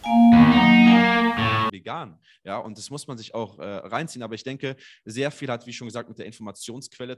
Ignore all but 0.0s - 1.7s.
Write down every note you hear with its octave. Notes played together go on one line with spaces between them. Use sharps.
A#3 F5 G#5
D#2 B3
F#3 A#3 D#4
A#3 G#5
A2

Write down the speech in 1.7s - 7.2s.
vegan. Ja, und das muss man sich auch äh, reinziehen. Aber ich denke, sehr viel hat, wie schon gesagt, mit der Informationsquelle